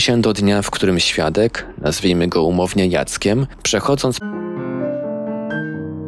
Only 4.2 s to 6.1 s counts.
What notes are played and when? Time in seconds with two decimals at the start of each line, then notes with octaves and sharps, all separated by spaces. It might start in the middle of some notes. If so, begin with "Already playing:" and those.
Already playing: G#3 F#6
4.33 F3
4.56 C3
4.79 D4
5.03 A3
5.27 A3
5.50 D#3 G6
5.73 F#2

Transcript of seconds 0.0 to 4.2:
się do dnia, w którym świadek, nazwijmy go umownie Jackiem, przechodząc